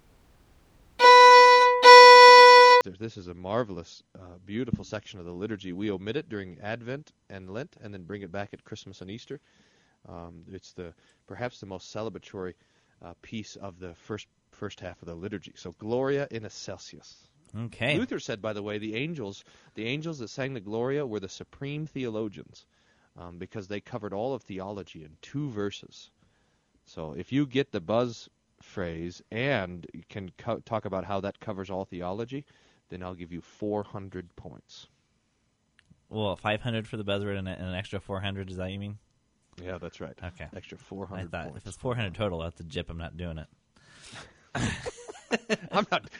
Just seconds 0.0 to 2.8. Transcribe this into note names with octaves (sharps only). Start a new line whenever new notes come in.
B4
B4